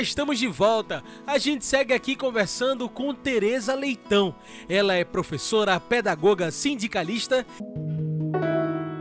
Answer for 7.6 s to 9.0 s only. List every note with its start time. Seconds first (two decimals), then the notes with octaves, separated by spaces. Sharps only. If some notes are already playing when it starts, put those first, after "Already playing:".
Already playing: G#3 B3
7.76 D#3
7.99 D#3
8.20 D#4
8.34 F#4
8.42 D#4 E4